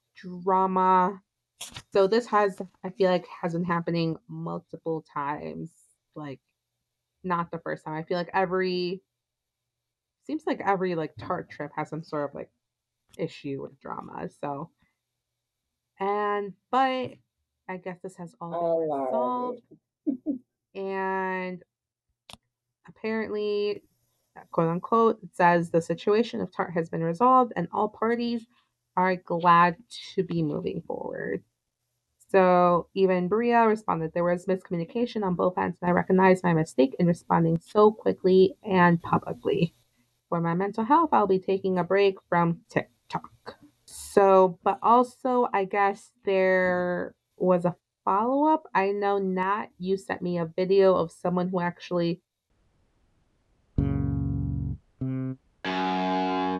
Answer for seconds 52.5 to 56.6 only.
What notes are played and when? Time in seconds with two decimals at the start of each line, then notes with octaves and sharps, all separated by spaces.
53.78 C#2 F#2 A#2 C#3
55.01 C3
55.65 F#2